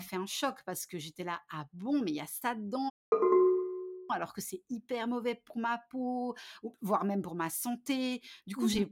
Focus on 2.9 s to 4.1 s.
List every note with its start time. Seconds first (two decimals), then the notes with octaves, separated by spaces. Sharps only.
3.12 A4
3.22 F#4
3.32 F#4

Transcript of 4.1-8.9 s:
alors que c'est hyper mauvais pour ma peau voire même pour ma santé». Du coup, Mmh j'ai mh.